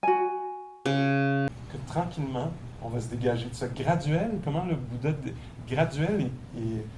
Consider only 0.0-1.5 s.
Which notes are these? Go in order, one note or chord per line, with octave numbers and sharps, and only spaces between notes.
F#4 G#5
C#3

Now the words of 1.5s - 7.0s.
que tranquillement, on va se dégager de ça. Graduel, comment le Bouddha. Graduel et,